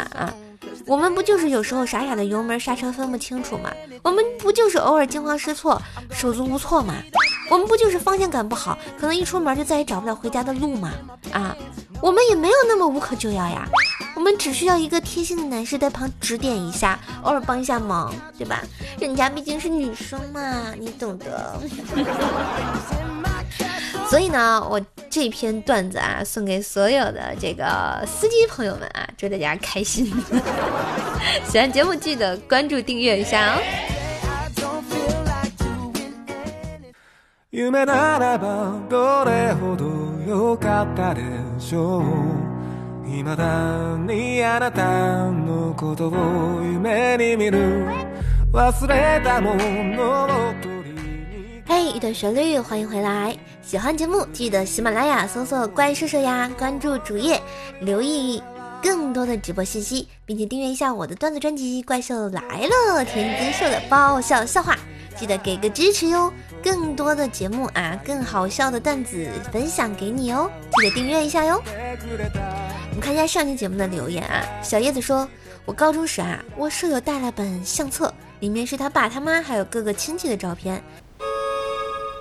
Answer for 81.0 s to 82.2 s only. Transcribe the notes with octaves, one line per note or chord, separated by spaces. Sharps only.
A4 C#5 D#6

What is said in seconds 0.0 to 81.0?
啊，我们不就是有时候傻傻的油门刹车分不清楚吗？我们不就是偶尔惊慌失措、手足无措吗？我们不就是方向感不好，可能一出门就再也找不了回家的路吗？啊，我们也没有那么无可救药呀。我们只需要一个贴心的男士在旁指点一下，偶尔帮一下忙，对吧？人家毕竟是女生嘛，你懂得。所以呢，我这篇段子啊，送给所有的这个司机朋友们啊，祝大家开心。喜欢节目记得关注订阅一下哦。嘿，一段旋律，欢迎回来！喜欢节目记得喜马拉雅搜索“怪兽兽”呀，关注主页，留意更多的直播信息，并且订阅一下我的段子专辑《怪兽来了》，田鸡秀的爆笑笑话，记得给个支持哟！更多的节目啊，更好笑的段子分享给你哦，记得订阅一下哟。我们看一下上期节目的留言啊，小叶子说：“我高中时啊，我舍友带了本相册，里面是他爸他妈还有各个亲戚的照片，